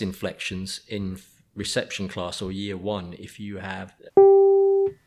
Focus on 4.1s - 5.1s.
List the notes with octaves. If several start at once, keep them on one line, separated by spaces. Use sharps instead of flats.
G4